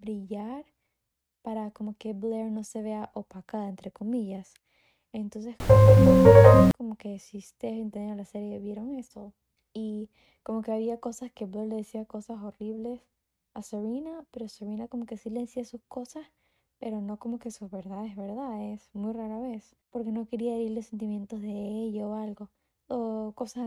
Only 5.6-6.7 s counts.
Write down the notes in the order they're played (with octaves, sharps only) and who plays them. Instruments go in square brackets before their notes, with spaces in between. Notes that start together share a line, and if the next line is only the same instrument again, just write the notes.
[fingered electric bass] G#2 [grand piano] C5
[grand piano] C5
[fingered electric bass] F#3 C4
[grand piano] C5
[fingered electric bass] G#2 [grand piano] A#4 C#5
[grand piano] C#5
C5 D#5
[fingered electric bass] F#3 C4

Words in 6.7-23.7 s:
como que si ustedes entendieron la serie vieron eso y como que había cosas que Blair le decía cosas horribles a Serena, pero Serena como que silencia sus cosas pero no como que su verdad es verdad, es muy rara vez, porque no quería herir los sentimientos de ella o algo, o cosas